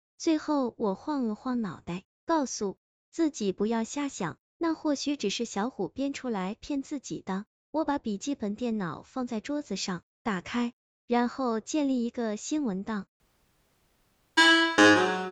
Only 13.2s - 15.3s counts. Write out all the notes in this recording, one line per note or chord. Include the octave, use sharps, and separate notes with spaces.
E4
G#2
F#3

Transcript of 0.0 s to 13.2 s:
最后，我晃了晃脑袋，告诉自己不要瞎想，那或许只是小虎编出来骗自己的。我把笔记本电脑放在桌子上，打开，然后建立一个新文档。